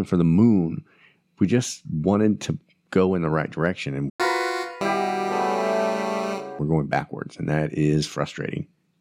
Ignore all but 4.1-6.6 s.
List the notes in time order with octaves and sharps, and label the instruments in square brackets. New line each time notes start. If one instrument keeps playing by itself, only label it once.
[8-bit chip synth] F4 F#4 [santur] A#4 B4
[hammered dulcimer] B2 D#3 [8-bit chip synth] G3 [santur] E4 G4
[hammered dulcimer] C#3 B3 [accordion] A3